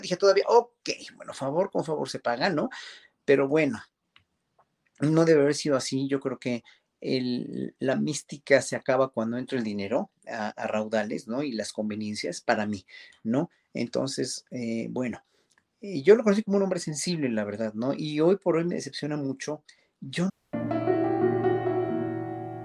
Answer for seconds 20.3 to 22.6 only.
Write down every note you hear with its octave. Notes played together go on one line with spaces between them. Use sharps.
A#2 D4
E4
F#4
G4
A#2 F#4
F#4
E4
A#2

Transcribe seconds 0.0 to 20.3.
dije todavía, ok, bueno, favor con favor se paga, ¿no? Pero bueno, no debe haber sido así, yo creo que la mística se acaba cuando entra el dinero a, raudales, ¿no? Y las conveniencias para mí, ¿no? Entonces, eh, bueno, eh, yo lo conocí como un hombre sensible, la verdad, ¿no? Y hoy por hoy me decepciona mucho. Yo